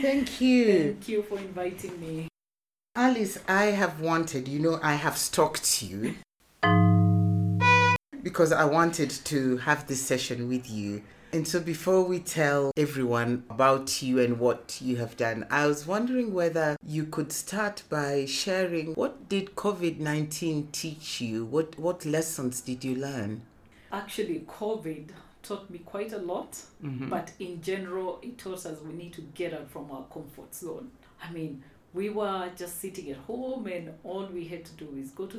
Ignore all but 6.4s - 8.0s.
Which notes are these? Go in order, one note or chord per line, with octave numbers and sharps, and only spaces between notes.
G#2 F3 D#4
B4